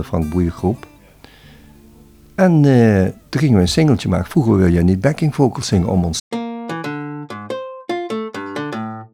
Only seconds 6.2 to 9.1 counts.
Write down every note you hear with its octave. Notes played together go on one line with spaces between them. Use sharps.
A#3
E3
D3
G#2
C5
F4
A3
G2
D3
A2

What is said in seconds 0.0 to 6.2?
Frank Boeien groep. En eh, toen gingen we een singeltje maken. Vroeger wil je niet backing vocals zingen om ons